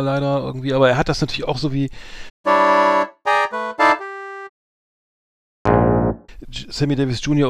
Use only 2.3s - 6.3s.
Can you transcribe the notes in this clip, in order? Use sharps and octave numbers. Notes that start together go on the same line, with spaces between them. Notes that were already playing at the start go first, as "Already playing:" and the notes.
G3 D4 E4 C#5 D5
G#4 D5 G5 G#5 A#5
A3 B4
D#4 E4 A4 D5 F5 A5
G4
A#1 G#2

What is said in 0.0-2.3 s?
leider irgendwie, aber er hat das natürlich auch so wie